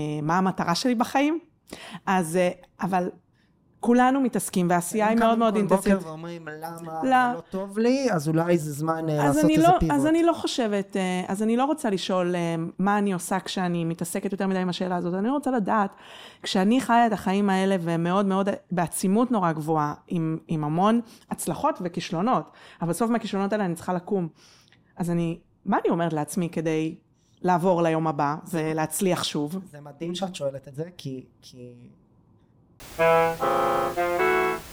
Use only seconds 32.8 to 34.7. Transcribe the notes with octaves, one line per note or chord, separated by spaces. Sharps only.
E3
A#2 C#3 E3 A3 C4
F3
E3 A3 F#4